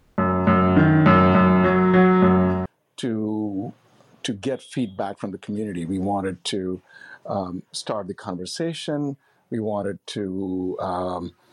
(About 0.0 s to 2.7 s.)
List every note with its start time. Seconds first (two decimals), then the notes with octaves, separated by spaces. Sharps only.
0.18 F#2
0.47 F#2
0.76 D#3
1.06 F#2
1.35 F#2
1.64 F#3
1.94 F#3
2.22 F#2